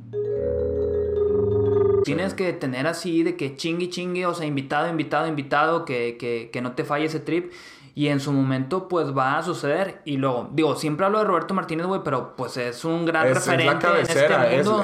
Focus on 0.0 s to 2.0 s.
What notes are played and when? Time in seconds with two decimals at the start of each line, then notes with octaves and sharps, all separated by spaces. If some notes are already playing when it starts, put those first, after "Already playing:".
Already playing: A#2 G3 A#3 C#4
0.13 G#4
0.25 A#4
0.31 C#5
0.36 E2 C#3 G3 A#3 C#4 B4
0.59 A#4
0.76 G#4
0.82 A#4
0.94 G#4
1.05 G4
1.16 G#4
1.28 G#2 G3 C#4
1.51 G#4
1.66 G4
1.73 G#4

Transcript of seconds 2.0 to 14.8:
tienes que tener así de que chingue, chingue. O sea, invitado, invitado, invitado. Que, que, que no te falle ese trip. Y en su momento, pues va a suceder. Y luego, digo, siempre hablo de Roberto Martínez, güey, pero pues es un gran Es, es referente la cabecera, en este mundo.